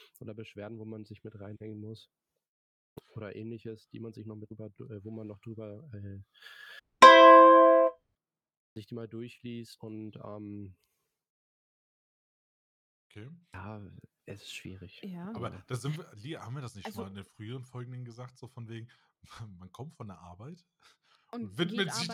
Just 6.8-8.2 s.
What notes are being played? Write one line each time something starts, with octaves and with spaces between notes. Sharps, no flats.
E4 C5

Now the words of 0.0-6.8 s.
Oder Beschwerden, wo man sich mit reinhängen muss. Oder ähnliches, die man sich noch mit drüber, äh, wo man noch drüber äh,